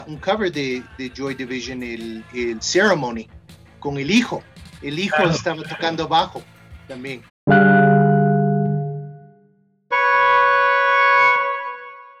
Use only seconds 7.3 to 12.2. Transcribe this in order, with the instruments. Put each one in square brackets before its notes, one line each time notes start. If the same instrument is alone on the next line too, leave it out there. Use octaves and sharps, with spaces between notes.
[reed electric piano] D3 G3 G#4 F5 F#6
[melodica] B4 C#5 C#6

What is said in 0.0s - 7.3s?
cover de, de, Joy Division, el, el, Ceremony, con el hijo. El hijo estaba tocando bajo también.